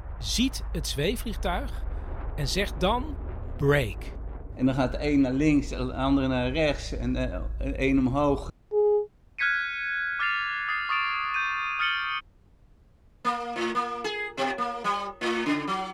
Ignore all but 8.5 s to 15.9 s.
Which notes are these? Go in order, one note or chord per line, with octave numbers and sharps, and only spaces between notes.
G#4
F6 F#6 G#6 B6 C#7 D#7
D6 F6 A6 C7 F7
D#6 A6 C7
C#6 D#6 A6 D7 F7
G6 D#7
D#6 F6 A6 C#7 F#7 G7
A#3
A2
A#3
G#4
B2
A#3
G3
A2
C#3
F#3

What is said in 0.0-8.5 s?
ziet het zweefvliegtuig en zegt dan break. En dan gaat de een naar links, de andere naar rechts en de een omhoog